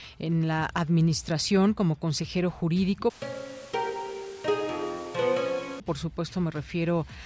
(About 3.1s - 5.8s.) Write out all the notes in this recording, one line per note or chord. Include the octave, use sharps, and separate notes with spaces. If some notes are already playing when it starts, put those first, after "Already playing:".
C#4
G4 A#4
D#4 G#4
F2
F3 B3
C#4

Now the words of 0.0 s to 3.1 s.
en la administración como consejero jurídico.